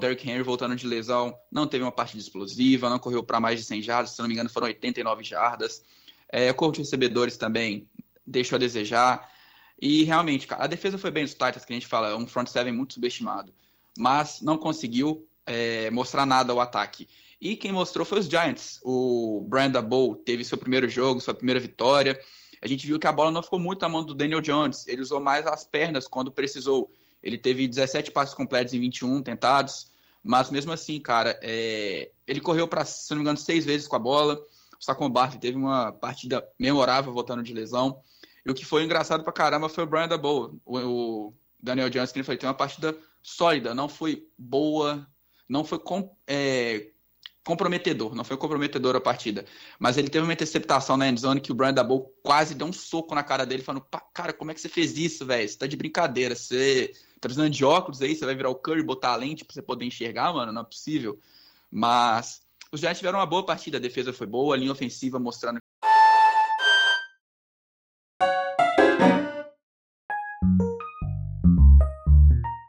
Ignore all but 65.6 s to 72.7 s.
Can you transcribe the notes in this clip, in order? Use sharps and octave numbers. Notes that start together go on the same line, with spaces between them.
A5
G6
C#5 F#5
E5 F5
C#4 E4 F4 G4 G#4 C5
C3 F#3 A#3 B3 C#4 D4
D4
G#5
F#2
A#4
D#6
G1
F2
C#2
D#5
D2
A#2
A#5